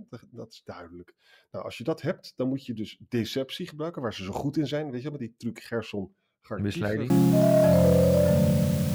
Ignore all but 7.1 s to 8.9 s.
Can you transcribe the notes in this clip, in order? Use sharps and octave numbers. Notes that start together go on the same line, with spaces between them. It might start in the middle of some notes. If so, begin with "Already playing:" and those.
Already playing: C3 F3 G#3 C#4 F4
D#5
E5
D#5
F2 C3 F3 D5
C5
B4
C5
C#5
D5
G2 D3 F#3 A3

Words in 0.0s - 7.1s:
Dat, dat, is duidelijk. Nou, als je dat hebt, dan moet je dus deceptie gebruiken, waar ze zo goed in zijn. Weet je met die truc Gerson Misleiding.